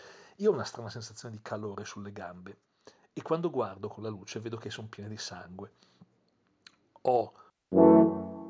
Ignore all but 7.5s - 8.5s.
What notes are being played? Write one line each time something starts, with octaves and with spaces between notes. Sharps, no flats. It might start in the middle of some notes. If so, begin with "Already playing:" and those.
F#2 E3 A3